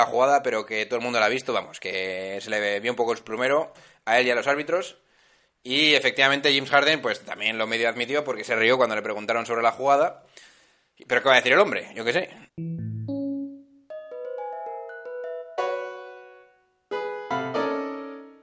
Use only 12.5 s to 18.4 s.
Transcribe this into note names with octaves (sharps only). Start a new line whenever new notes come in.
E3
A2
C#4
D#5
B4
C5
G#5
E5
A#4
F#6
B4
E5
F#4 B4 C#5 C#6
G#4 B4
C3 A4 F5 F#5 B5
C#4 D#4 A4 A#4 D5 D#5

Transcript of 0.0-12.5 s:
jugada, pero que todo el mundo la ha visto, vamos, que se le vio un poco el plumero a él y a los árbitros. Y efectivamente James Harden pues también lo medio admitió porque se rió cuando le preguntaron sobre la jugada. Pero ¿qué va a decir el hombre? Yo qué sé.